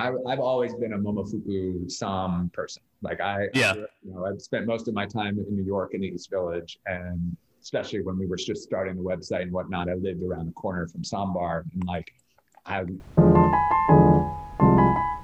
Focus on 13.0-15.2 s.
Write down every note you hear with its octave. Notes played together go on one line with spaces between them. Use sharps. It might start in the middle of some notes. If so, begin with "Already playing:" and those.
E2 D3 F3 G#3
A5 C6
G#5 B5
A5 C6
E2 D3 F3 G#3 G#5 B5
C2 C3 F3 G#3 A5 C6
G#5 B5
G#5 B5